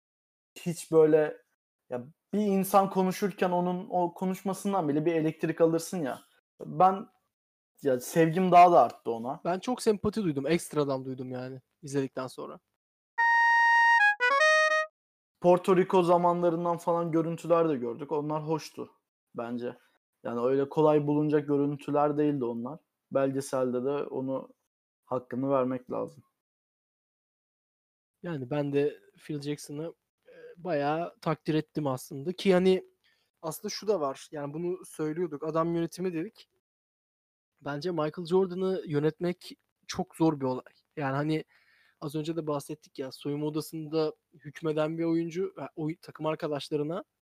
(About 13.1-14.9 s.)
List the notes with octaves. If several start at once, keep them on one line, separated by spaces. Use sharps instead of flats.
A#5
G#5
B4
C#5
D#5
D#5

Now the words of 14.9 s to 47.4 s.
Porto Rico zamanlarından falan görüntüler de gördük. Onlar hoştu bence. Yani öyle kolay bulunacak görüntüler değildi onlar. Belgeselde de onu hakkını vermek lazım. Yani ben de Phil Jackson'ı e, bayağı takdir ettim aslında. Ki hani aslında şu da var. Yani bunu söylüyorduk. Adam yönetimi dedik. Bence Michael Jordan'ı yönetmek çok zor bir olay. Yani hani az önce de bahsettik ya soyunma odasında hükmeden bir oyuncu oy, takım arkadaşlarına